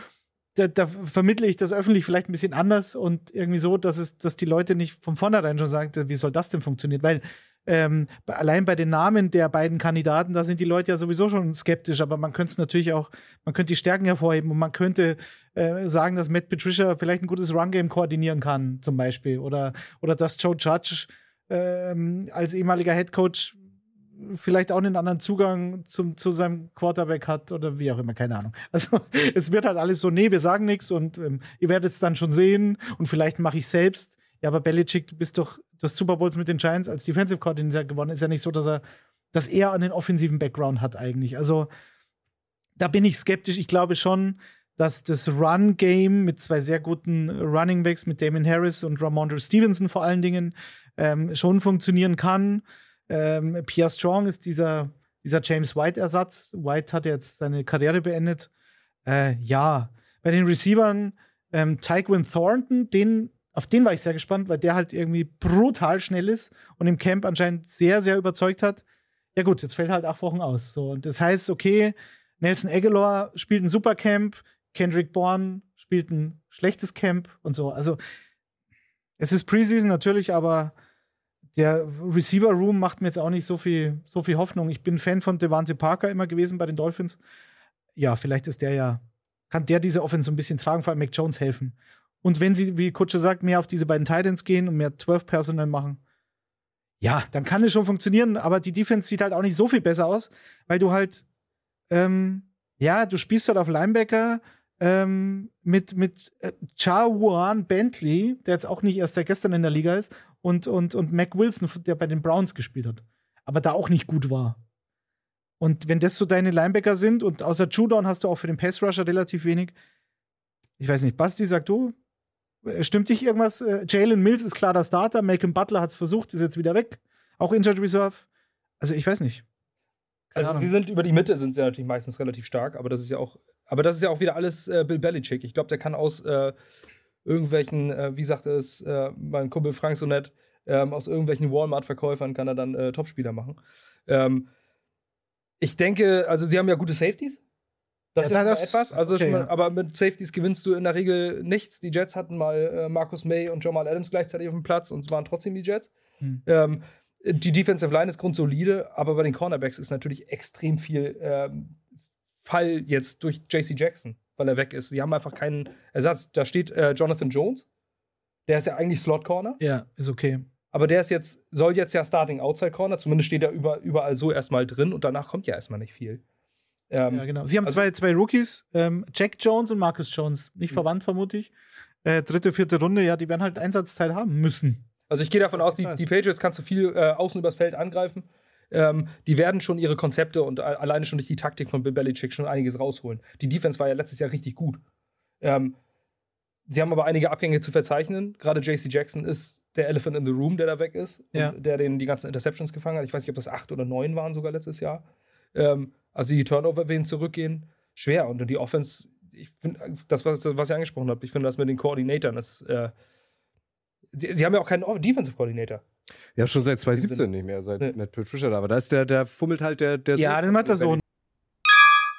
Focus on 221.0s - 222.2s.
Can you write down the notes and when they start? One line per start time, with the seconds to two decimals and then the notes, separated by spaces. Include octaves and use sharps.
221.65 D#6
221.69 G#6
221.73 D6